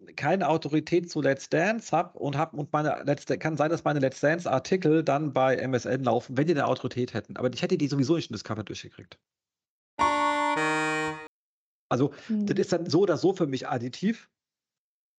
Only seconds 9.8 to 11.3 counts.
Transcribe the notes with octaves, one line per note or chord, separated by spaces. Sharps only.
D4 A#5 C#6
D#3